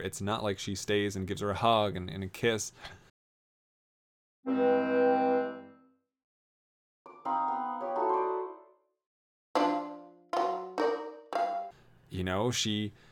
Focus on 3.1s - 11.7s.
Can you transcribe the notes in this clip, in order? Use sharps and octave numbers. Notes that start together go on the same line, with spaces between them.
G2 E3 G#3 C4
D6
C4 D#4 F5 B5
B3
G4 C#5
D#4 E4 F#4 A4
C5 D5
F3 D4 F4
F#3 F4
D#4 A#4 D5
G3 F5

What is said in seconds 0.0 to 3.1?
It's not like she stays and gives her a hug and, and a kiss.